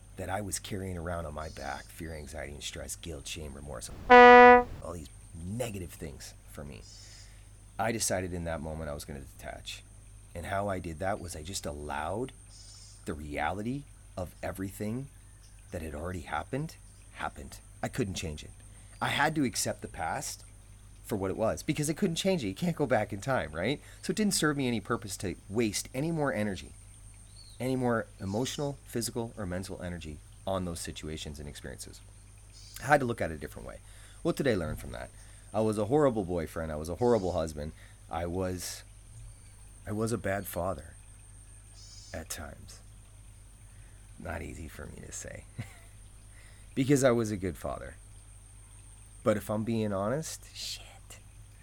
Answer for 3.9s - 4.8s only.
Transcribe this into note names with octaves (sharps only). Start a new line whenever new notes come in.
B3